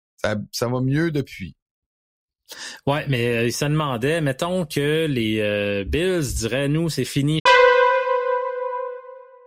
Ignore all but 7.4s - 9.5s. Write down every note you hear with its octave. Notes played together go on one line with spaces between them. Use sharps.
B4 C5